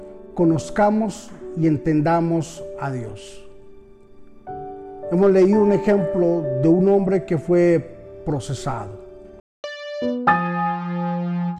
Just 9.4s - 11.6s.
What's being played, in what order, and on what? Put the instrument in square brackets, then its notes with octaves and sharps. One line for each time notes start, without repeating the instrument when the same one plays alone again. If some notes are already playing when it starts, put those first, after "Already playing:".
[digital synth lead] D5
[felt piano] B3
[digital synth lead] F3 [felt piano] G#5 D#6 A6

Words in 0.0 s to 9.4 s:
conozcamos y entendamos a Dios. Hemos leído un ejemplo de un hombre que fue procesado,